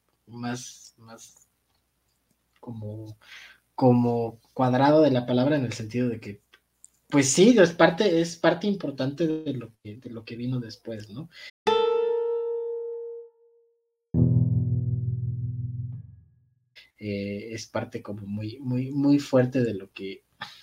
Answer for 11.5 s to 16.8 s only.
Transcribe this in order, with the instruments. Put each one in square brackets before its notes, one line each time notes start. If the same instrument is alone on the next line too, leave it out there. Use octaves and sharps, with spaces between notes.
[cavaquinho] A4 [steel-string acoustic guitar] A#4
[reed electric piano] E2 G#2 B2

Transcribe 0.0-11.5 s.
más, más como como cuadrado de la palabra en el sentido de que, pues sí, es parte, es parte importante de lo que, de lo que vino después, ¿no?